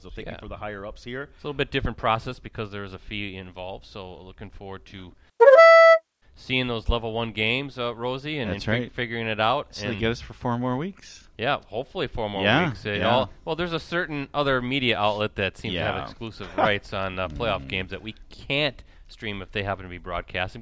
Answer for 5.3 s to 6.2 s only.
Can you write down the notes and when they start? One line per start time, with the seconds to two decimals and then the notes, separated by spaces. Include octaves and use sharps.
5.40 A#4
5.45 C#5
5.51 C5
5.56 E5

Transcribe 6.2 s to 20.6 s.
seeing those level one games, uh, Rosie, and, That's and fig- right. figuring it out. So they get us for four more weeks. yeah, hopefully four more Yeah, weeks. Yeah. all- well, there's a certain other media outlet that seems to have exclusive rights on uh, Mm. playoff games that we can't stream if they happen to be broadcasting.